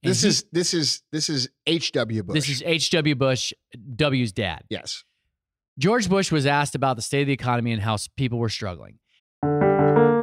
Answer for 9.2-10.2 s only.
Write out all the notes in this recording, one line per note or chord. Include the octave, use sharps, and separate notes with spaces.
D3
G3
D3
A#3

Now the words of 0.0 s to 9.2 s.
This he- is this is this is H.W. Bush. this is H.W. Bush, W's dad. yes. George Bush was asked about the state of the economy and how people were struggling.